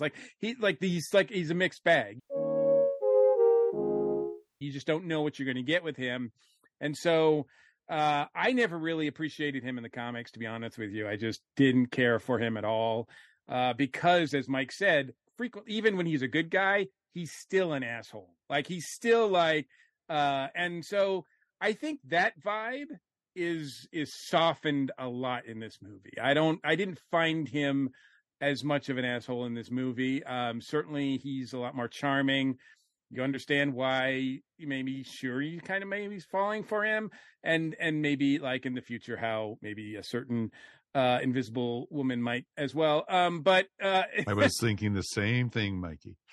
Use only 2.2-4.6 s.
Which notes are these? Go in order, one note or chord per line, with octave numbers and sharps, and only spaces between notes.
D#3 A#3 C#4 A#4 C#5
G#4 C5
G4 A#4
F2 D#3 G#3 C4 D#4 F4 G#4